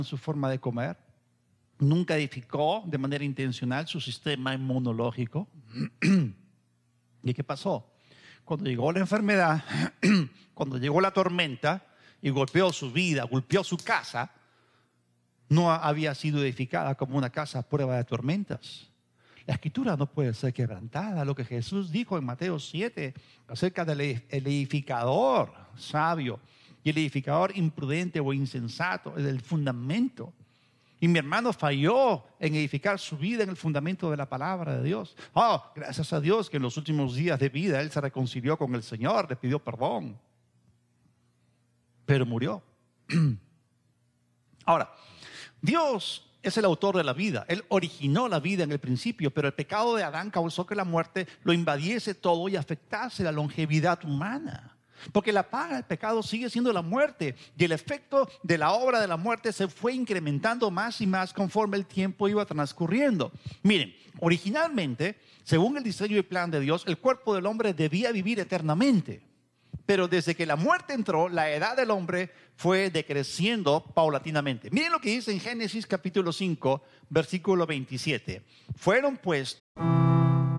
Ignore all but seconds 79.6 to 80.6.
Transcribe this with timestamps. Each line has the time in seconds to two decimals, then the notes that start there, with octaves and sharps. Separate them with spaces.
79.79 C3 E3